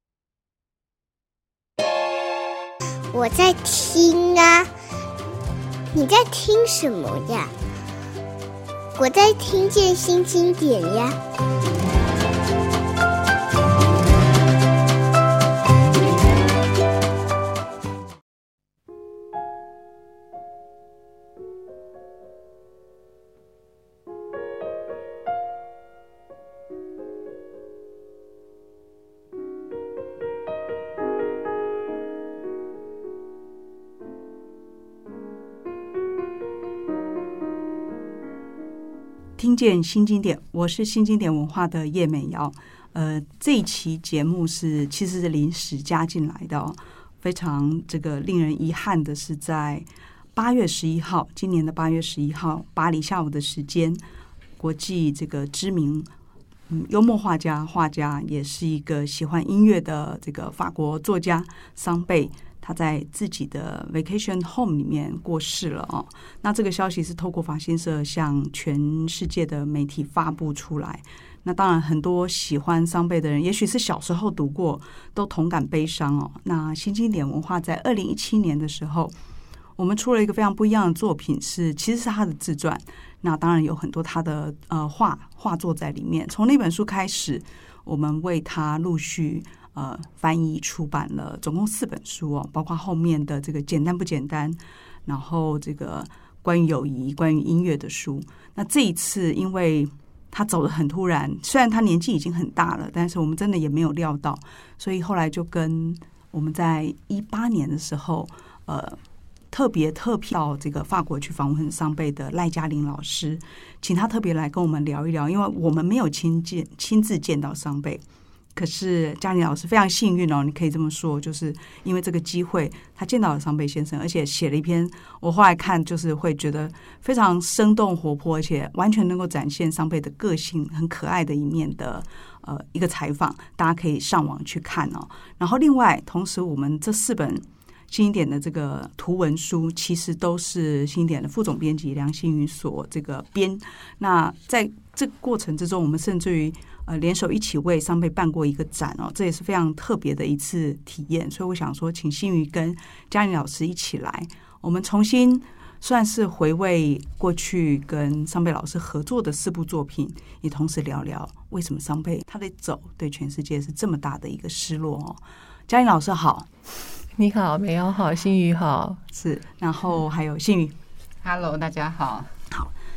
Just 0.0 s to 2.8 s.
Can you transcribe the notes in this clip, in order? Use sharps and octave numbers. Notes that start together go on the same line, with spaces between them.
F4 C#5 D#5 G#5 A5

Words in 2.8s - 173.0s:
我在听啊。你在听什么呀？我在听见新经典呀。见新经典，我是新经典文化的叶美瑶。呃，这一期节目是其实是临时加进来的哦，非常这个令人遗憾的是，在八月十一号，今年的八月十一号，巴黎下午的时间，国际这个知名嗯幽默画家、画家，也是一个喜欢音乐的这个法国作家桑贝。他在自己的 vacation home 里面过世了哦。那这个消息是透过法新社向全世界的媒体发布出来。那当然，很多喜欢桑贝的人，也许是小时候读过，都同感悲伤哦。那新经典文化在二零一七年的时候，我们出了一个非常不一样的作品，是其实是他的自传。那当然有很多他的呃画画作在里面。从那本书开始，我们为他陆续。呃，翻译出版了总共四本书哦，包括后面的这个简单不简单，然后这个关于友谊、关于音乐的书。那这一次，因为他走得很突然，虽然他年纪已经很大了，但是我们真的也没有料到，所以后来就跟我们在一八年的时候，呃，特别特票到这个法国去访问桑贝的赖嘉玲老师，请他特别来跟我们聊一聊，因为我们没有亲见亲自见到桑贝。可是嘉玲老师非常幸运哦，你可以这么说，就是因为这个机会，他见到了桑贝先生，而且写了一篇，我后来看就是会觉得非常生动活泼，而且完全能够展现桑贝的个性很可爱的一面的呃一个采访，大家可以上网去看哦。然后另外，同时我们这四本新一点的这个图文书，其实都是新一点的副总编辑梁心瑜所这个编。那在这个过程之中，我们甚至于。呃，联手一起为桑贝办过一个展哦，这也是非常特别的一次体验。所以我想说，请心瑜跟嘉玲老师一起来，我们重新算是回味过去跟桑贝老师合作的四部作品，也同时聊聊为什么桑贝他的走对全世界是这么大的一个失落哦。嘉玲老师好，你好，美瑶好，心瑜好，是，然后还有心瑜，Hello，大家好，好，